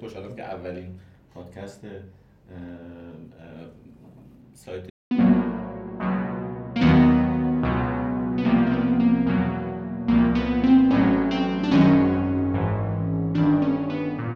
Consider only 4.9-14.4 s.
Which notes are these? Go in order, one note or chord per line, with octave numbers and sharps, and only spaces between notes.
B3
A#1 A2 F#3 A#3
C#2 B2 F#3
A#3
D#2 D#3 F#3 B3
C#2 B2 F#3
B3
C2 C3 F3 A#3
C4
B3
A#3
E2 B2 F#3 A#3
C2 A#2 F3 A#3
B3
C4
A1 A2 F#3 C#4
C4
D4
G#1 F#2 D#3 F#3 C#4
G#1 G#2 E3
G1 G2 D#3 D4
C#4
B3
A#2